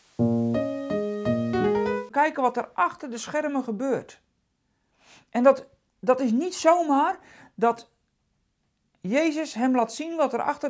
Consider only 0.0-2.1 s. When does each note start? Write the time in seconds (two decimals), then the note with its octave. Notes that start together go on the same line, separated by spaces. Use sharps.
0.19 A#2
0.54 C#4 D#5
0.90 G#3 D#5
1.25 A#2 D#5
1.53 F#4
1.60 G#3 G#4
1.75 A#4
1.86 B4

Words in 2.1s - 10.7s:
kijken wat er achter de schermen gebeurt. En dat, dat is niet zomaar dat Jezus hem laat zien wat er achter